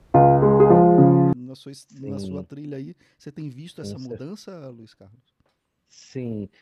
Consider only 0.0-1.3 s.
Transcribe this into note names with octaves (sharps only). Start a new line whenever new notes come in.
C#2 F4
G#3
G#4
F3 F4
C#3